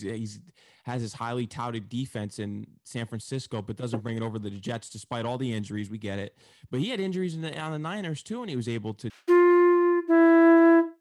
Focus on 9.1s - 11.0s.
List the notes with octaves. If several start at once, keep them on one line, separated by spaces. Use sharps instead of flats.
F4
E4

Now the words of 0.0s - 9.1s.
he's has his highly touted defense in San Francisco, but doesn't bring it over to the Jets despite all the injuries. We get it, but he had injuries the, on the Niners too, and he was able to